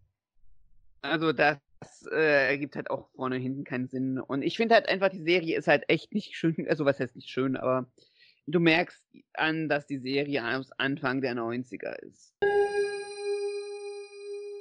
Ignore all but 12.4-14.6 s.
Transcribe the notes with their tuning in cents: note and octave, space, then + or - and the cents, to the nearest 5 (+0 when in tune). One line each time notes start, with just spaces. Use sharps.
G#4 -35